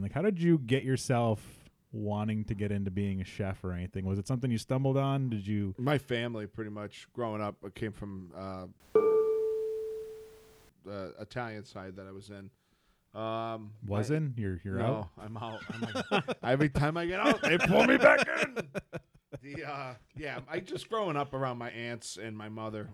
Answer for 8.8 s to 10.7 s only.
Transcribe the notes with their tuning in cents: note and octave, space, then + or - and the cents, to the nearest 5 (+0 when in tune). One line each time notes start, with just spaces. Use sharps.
A4 -5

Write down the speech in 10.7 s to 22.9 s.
the Italian side that I was in. Um, Was I- in? You're you're no, out. I'm out. I'm like, every time I get out, they pull me back in. The uh, yeah, I just growing up around my aunts and my mother.